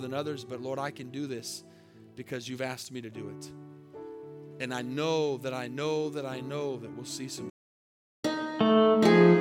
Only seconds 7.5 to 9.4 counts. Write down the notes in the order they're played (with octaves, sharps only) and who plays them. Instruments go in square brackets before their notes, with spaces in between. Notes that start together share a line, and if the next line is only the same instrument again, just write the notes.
[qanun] D#4
[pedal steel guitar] A3
[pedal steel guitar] F3 [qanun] D#4 G#4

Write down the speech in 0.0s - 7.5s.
than others, but Lord, I can do this because you've asked me to do it. And I know that I know that I know that we'll see some